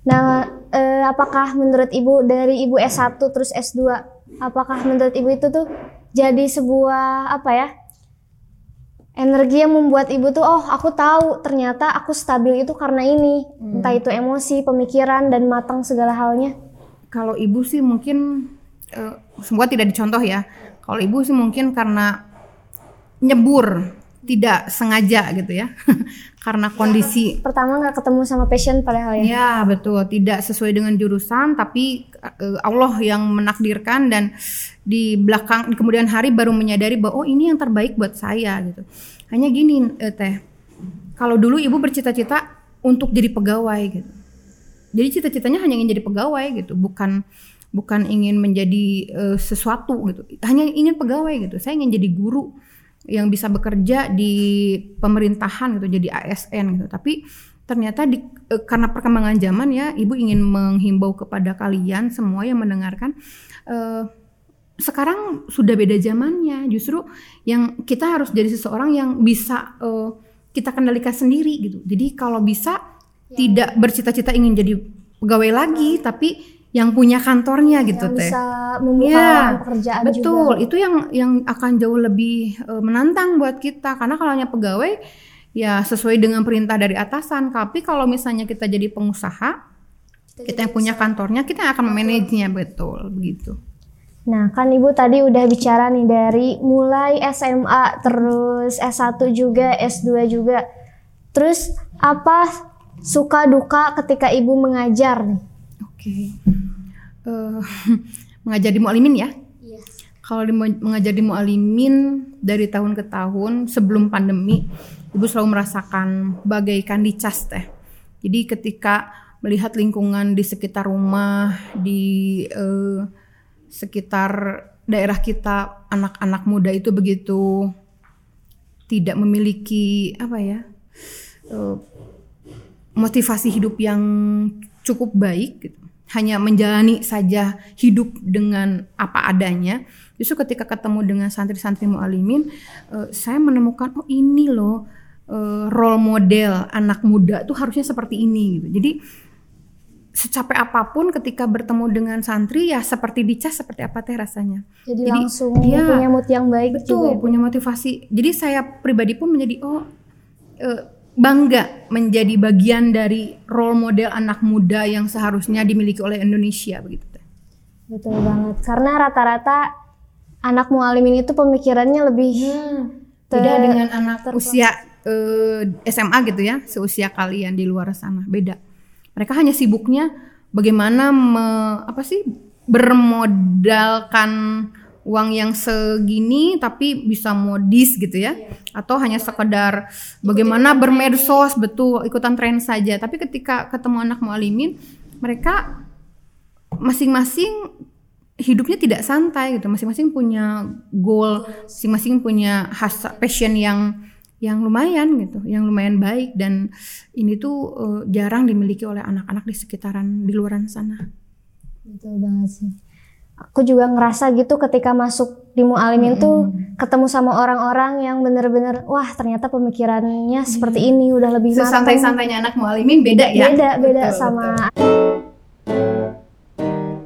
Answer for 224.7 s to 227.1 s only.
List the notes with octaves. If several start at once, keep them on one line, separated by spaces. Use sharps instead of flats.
F#3 C4 D#4 F#4 A4
A2 F#3 A3 C4
D#3 G3 B3 D#4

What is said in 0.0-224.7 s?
Nah, eh, apakah menurut Ibu dari Ibu S1 terus S2, apakah menurut Ibu itu tuh jadi sebuah apa ya? Energi yang membuat Ibu tuh oh, aku tahu ternyata aku stabil itu karena ini. Entah itu emosi, pemikiran dan matang segala halnya. Kalau ibu sih mungkin eh, semua tidak dicontoh ya. Kalau ibu sih mungkin karena nyebur, tidak sengaja gitu ya. karena kondisi Pertama nggak ketemu sama passion padahal ya. Ya betul, tidak sesuai dengan jurusan, tapi eh, Allah yang menakdirkan dan di belakang di kemudian hari baru menyadari bahwa oh ini yang terbaik buat saya gitu. Hanya gini eh, teh, kalau dulu ibu bercita-cita untuk jadi pegawai gitu. Jadi cita-citanya hanya ingin jadi pegawai gitu, bukan bukan ingin menjadi eh, sesuatu gitu. Hanya ingin pegawai gitu. Saya ingin jadi guru yang bisa bekerja di pemerintahan gitu, jadi ASN gitu. Tapi ternyata di, eh, karena perkembangan zaman ya, ibu ingin menghimbau kepada kalian semua yang mendengarkan. eh, sekarang sudah beda zamannya. Justru yang kita harus jadi seseorang yang bisa eh, kita kendalikan sendiri gitu. Jadi kalau bisa tidak bercita-cita ingin jadi pegawai lagi, tapi yang punya kantornya gitu Yang teh. bisa membuka Iya, lapangan pekerjaan Betul, juga. itu yang yang akan jauh lebih eh, menantang buat kita karena kalau hanya pegawai ya sesuai dengan perintah dari atasan. Tapi kalau misalnya kita jadi pengusaha, kita yang punya kantornya, kita yang akan memanajenya betul begitu. Nah, kan Ibu tadi udah bicara nih dari mulai SMA, terus S1 juga, S2 juga. Terus apa suka duka ketika Ibu mengajar nih? Oke. Eh, mengajar di Mualimin ya. Iya. Kalau di, mengajar di Mualimin dari tahun ke tahun sebelum pandemi, Ibu selalu merasakan bagaikan dicas teh. Jadi ketika melihat lingkungan di sekitar rumah, di eh, sekitar daerah kita, anak-anak muda itu begitu tidak memiliki apa ya eh, motivasi hidup yang cukup baik gitu. hanya menjalani saja hidup dengan apa adanya justru ketika ketemu dengan santri-santri mualimin eh, saya menemukan oh ini loh eh, role model anak muda tuh harusnya seperti ini gitu jadi secapek apa pun ketika bertemu dengan santri ya seperti dicas seperti apa teh rasanya Jadi, Jadi, langsung iya, punya mood yang baik Betul, juga. ya? punya motivasi. Jadi saya pribadi pun menjadi oh eh, bangga menjadi bagian dari role model anak muda yang seharusnya dimiliki oleh Indonesia begitu. teh. Betul banget. Karena rata-rata anak mualimin itu pemikirannya lebih Beda ter- dengan anak usia eh, SMA gitu ya, seusia kalian di luar sana, beda. Mereka hanya sibuknya bagaimana me- apa sih bermodalkan uang yang segini tapi bisa modis gitu ya. Atau hanya sekedar bagaimana bermedsos betul ikutan tren saja. Tapi ketika ketemu anak mualimin mereka masing-masing hidupnya tidak santai gitu. Masing-masing punya goal masing-masing punya hasa passion yang yang lumayan gitu yang lumayan baik. Dan ini tuh eh, jarang dimiliki oleh anak-anak di sekitaran di luaran sana. Betul banget sih. Aku juga ngerasa gitu ketika masuk di Mualimin tuh ketemu sama orang-orang yang bener-bener wah ternyata pemikirannya seperti ini udah lebih matang. sesantai-santainya anak mualimin beda ya Beda beda Betul, sama betul.